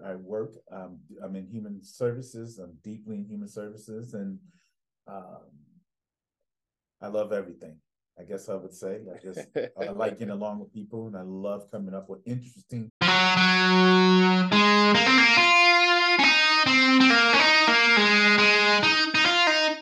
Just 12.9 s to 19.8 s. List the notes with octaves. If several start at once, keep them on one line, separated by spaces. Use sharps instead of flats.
F3
F#3
F#3
G#3
A#3
C4
A#3
F4
C#4
D#4
C4
C4
A#3
C#4
D#4
A#3
G#3
G#3
D#4
D#4
F4
D#4